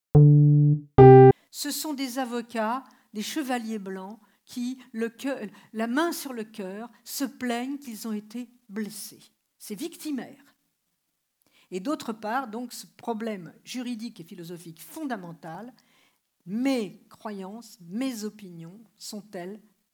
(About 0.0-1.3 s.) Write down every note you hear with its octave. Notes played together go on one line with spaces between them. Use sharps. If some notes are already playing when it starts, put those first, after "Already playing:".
D3
C3 G4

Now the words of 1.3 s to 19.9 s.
ce sont des avocats, des chevaliers blancs qui, la main sur le cœur, se plaignent qu'ils ont été blessés. C'est victimaire. Et d'autre part, donc, ce problème juridique et philosophique fondamental, mes croyances, mes opinions sont-elles